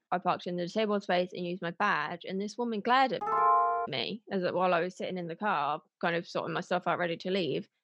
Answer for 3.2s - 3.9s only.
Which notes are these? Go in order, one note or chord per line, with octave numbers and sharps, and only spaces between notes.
G#4
A4
F4
A#4